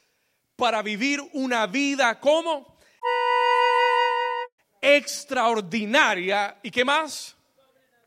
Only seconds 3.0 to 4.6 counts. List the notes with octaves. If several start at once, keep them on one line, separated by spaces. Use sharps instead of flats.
B4 A#5 B5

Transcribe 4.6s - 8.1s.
extraordinaria. ¿Y qué más?